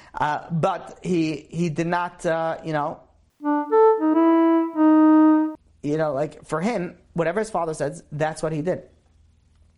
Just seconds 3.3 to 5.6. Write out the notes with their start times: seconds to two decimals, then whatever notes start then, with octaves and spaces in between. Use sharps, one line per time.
3.43 D4
3.72 A4
4.00 D#4
4.14 E4
4.76 D#4